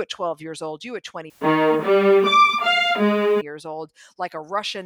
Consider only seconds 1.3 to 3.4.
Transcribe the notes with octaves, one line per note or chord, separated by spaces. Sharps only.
D#3
G3
D6
F5
G#3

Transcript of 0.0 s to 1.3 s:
at 12 years old, you at 20